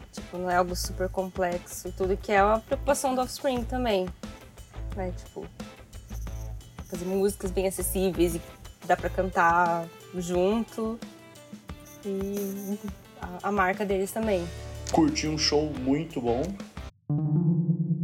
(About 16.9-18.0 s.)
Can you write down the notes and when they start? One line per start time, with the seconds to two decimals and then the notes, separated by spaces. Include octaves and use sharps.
17.10 D3
17.18 D#3
17.25 D3
17.36 F3
17.41 E3